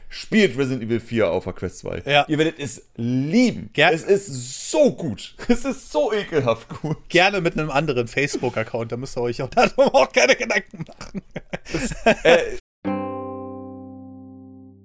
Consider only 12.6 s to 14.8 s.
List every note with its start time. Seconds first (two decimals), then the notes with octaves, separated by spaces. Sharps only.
12.85 G2 C4